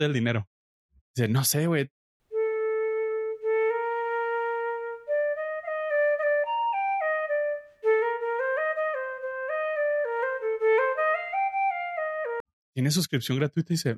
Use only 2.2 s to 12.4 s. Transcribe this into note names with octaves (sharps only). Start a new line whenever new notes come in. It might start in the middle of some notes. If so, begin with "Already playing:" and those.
A4
A4
A#4
D5
D#5
F5
D#5
D5
D#5
D5
A#5
G5
D#5
D5
A4
A#4
A#4
C5
D#5
D#5
C5
C5
D#5
D5
A#4
C5
A4
A4
C5
D#5
F5
G5
G5
F5
D#5
A#4